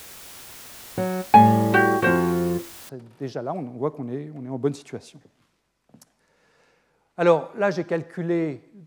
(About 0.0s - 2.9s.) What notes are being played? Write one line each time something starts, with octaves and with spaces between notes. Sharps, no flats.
F#3
A2 G3 G#5
F#4 G4
F2 F3 F#4 C5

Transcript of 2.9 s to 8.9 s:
déjà là, on voit qu'on est, on est en bonne situation. Alors là, j'ai calculé,